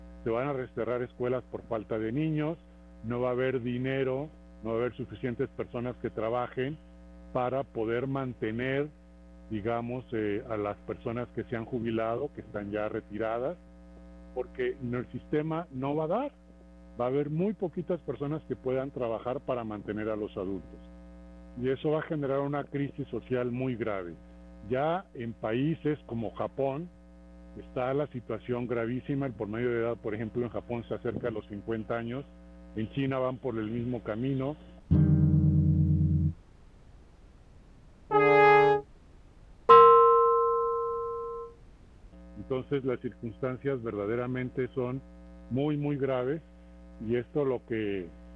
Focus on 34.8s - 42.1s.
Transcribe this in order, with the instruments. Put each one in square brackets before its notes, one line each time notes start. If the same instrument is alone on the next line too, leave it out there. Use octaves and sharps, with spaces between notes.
[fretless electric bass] F2 D3 D#3 G3
[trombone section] D3 G#4
[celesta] A#4 C6 E6